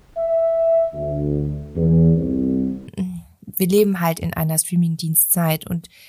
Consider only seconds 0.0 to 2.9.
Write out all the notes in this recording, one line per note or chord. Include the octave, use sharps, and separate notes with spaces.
E5
D2
E2
C2